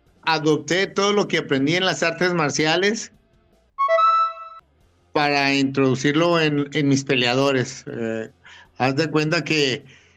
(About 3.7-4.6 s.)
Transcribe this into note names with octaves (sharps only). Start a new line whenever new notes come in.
C#6
E5
E6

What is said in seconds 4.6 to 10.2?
para introducirlo en, en mis peleadores. Eh, haz de cuenta que,